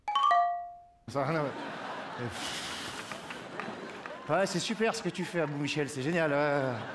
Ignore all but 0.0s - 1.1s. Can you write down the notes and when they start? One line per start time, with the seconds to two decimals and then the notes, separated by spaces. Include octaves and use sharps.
0.08 G#5
0.15 C#6
0.23 D6
0.31 F5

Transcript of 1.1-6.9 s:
ça, Ouais, c'est super ce que tu fais, Abou Michel, c'est génial.